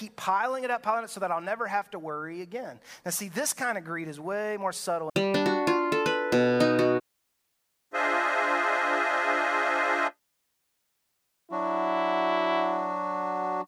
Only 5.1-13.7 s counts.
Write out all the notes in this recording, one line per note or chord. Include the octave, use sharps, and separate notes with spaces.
G3
D4
F#4
F4
A4
B4
B2
D#4
F#4
D4 F4 G#4 C5 D#5 E5
F#3 D4 E4 F#4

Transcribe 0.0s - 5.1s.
keep piling it up, piling it so that I'll never have to worry again. Now, see, this kind of greed is way more subtle